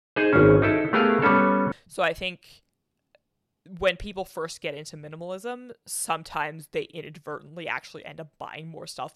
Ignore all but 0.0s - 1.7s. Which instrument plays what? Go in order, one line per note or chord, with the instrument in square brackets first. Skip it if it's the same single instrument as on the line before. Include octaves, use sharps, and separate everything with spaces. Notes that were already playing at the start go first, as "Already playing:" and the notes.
[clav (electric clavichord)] D#4 G#4 C5
G#1 C#4
D#4 E4 A4
A3 B3 G4 G#4 A#4 F5
G3 B3 C#4 A4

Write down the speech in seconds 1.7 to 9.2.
So I think when people first get into minimalism, sometimes they inadvertently actually end up buying more stuff